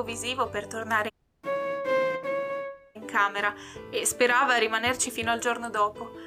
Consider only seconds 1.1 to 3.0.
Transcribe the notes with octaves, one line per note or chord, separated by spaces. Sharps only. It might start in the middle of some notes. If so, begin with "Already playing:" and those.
C#5
C5
C#5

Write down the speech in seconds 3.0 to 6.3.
in camera e sperava rimanerci fino al giorno dopo,